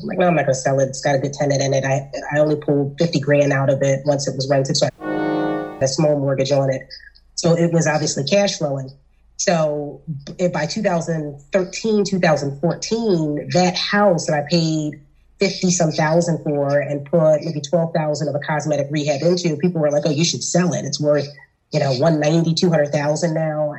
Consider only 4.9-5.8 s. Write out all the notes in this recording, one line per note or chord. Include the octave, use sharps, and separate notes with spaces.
G#2 D#3 F3 F#3 D4 F#4